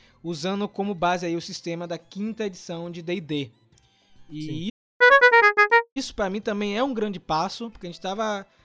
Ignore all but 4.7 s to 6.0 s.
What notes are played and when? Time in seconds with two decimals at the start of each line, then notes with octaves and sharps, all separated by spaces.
5.01 B4
5.11 C#5
5.22 B4
5.32 A#4
5.42 G#4
5.58 G#4
5.72 A#4